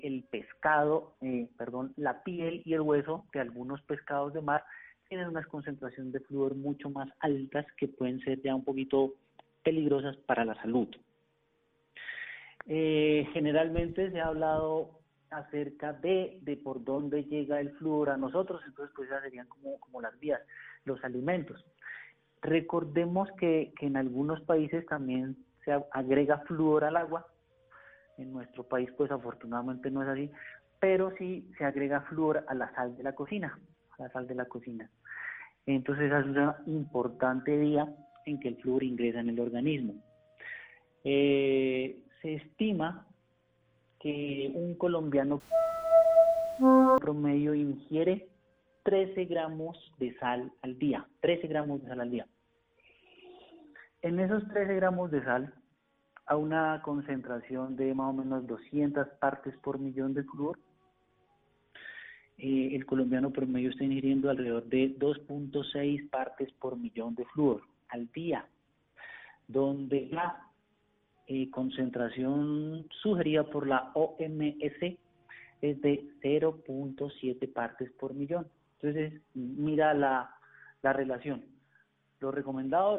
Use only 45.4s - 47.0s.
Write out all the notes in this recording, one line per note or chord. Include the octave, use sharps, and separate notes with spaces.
E5
C4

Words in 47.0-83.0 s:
promedio ingiere 13 gramos de sal al día, 13 gramos de sal al día. En esos 13 gramos de sal, a una concentración de más o menos 200 partes por millón de flúor, eh, el colombiano promedio está ingiriendo alrededor de 2.6 partes por millón de flúor al día, donde la eh, concentración sugerida por la OMS es de 0.7 partes por millón. Entonces, mira la, la relación. Lo recomendado,